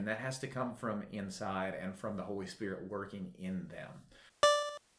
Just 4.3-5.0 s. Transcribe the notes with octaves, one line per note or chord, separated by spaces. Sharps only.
D5